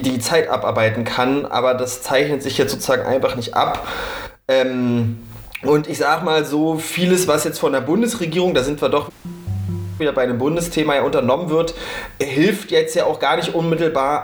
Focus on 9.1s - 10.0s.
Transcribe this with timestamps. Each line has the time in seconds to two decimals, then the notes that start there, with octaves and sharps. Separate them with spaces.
9.25 F3
9.47 G2
9.69 F3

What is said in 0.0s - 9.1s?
die Zeit abarbeiten kann. Aber das zeichnet sich jetzt sozusagen einfach nicht ab. Ähm, und ich sag mal so, vieles, was jetzt von der Bundesregierung, da sind wir doch